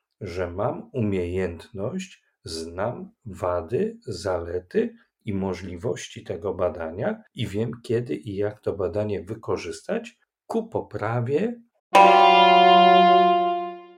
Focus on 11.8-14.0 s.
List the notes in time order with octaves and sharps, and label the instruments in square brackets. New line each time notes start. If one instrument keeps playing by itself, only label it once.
[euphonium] F#3 [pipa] G3 [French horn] F4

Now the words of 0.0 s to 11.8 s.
że mam umiejętność Znam wady, zalety i możliwości tego badania i wiem, kiedy i jak to badanie wykorzystać ku poprawie